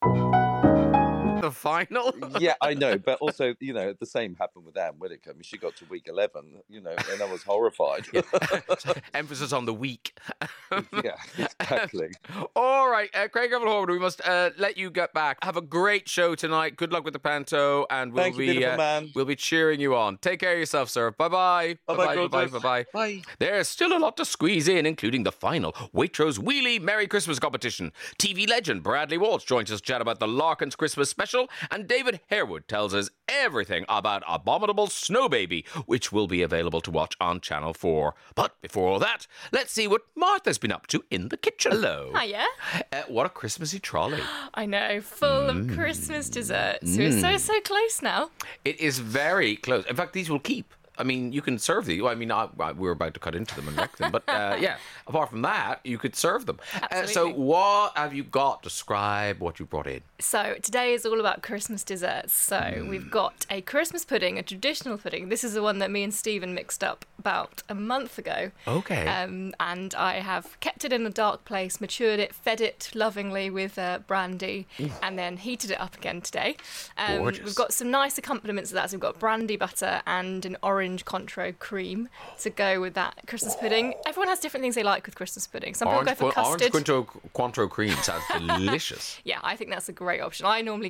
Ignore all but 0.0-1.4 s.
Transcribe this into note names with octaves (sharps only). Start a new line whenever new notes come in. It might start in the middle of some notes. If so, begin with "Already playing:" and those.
B1 B2 B3 B5
F#5
D#2 D#3 G#3 C#4 D#5
G#5
G#3